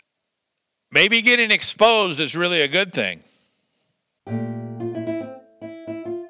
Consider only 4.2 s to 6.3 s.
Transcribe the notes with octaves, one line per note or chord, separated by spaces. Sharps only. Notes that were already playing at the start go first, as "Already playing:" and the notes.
A#2 A3 G4
F4
E4
E4
C4
E4
E4
F4